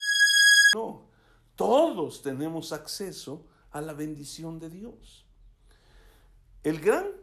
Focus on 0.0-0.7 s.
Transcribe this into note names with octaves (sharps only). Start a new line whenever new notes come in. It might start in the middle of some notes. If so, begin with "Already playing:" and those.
Already playing: G#6